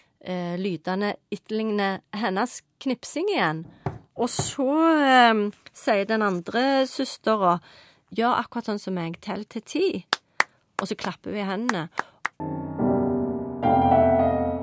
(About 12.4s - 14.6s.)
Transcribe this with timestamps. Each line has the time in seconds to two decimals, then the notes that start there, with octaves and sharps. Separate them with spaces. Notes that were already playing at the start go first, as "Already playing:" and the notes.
Already playing: F#2 D#3 G#3 C4 A5
12.78 F#1 E2 B2 G3 A#3
13.63 F1 E2 C3 F5 G5
13.82 G5
13.91 E5 F#5
14.19 D#5 F5